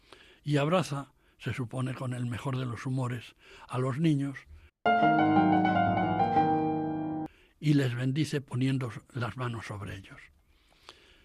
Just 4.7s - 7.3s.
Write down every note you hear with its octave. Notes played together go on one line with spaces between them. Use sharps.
A3 F5
D#3 F5
G#2 F#5
F#3 G5
G#3 F#5
G#2 F#5
F5
A#1
F#5
E3
A#3 G5
D#3 G5